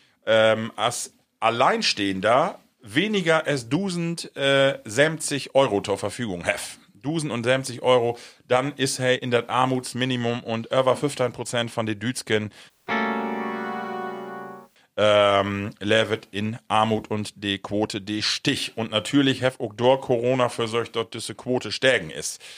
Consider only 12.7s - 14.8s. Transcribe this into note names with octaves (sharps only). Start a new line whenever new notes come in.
C#3 G3 A3 A#3 C#4 F#4 A4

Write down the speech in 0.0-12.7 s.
ähm, als Alleinstehender weniger als 1070 Euro zur Verfügung hef. 1070 Euro, dann ist er in das Armutsminimum und über 15 Prozent von den Dütschen